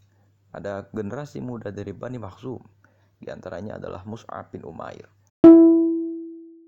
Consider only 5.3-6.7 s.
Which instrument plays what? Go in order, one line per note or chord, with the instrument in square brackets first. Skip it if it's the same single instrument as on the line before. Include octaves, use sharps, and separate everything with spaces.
[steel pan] E4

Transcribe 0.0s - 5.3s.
Ada generasi muda dari Bani Makhzum. Di antaranya adalah Mus'ab bin Umair